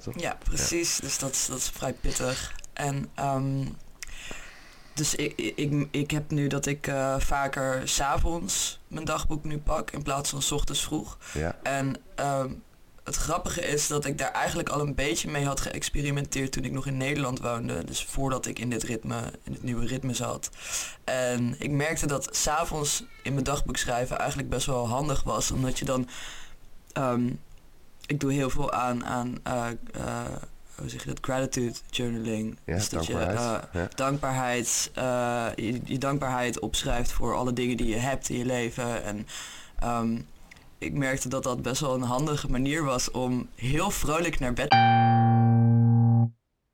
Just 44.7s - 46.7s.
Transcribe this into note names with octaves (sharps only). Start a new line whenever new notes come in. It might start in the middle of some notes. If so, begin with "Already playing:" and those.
A#2 G5